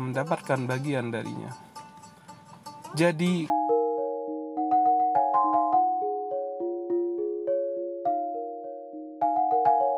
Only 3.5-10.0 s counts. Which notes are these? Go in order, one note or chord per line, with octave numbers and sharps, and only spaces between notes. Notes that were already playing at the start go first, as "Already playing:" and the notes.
Already playing: D#4 F5 G#5
A#4
C#5
D#4
D#4 F#5
F#5
A#4 F#5
F#5
C#5 F5 G#5
G#5 C6
D#4
F5 G#5
F4 F#5
G#4
C#5
F4
F4
G#4
C#5
F4
D#4 F5
A#4
C#5
D#4
D#4 F5 G#5
F#5
A#4 F#5
F5 G#5
C#5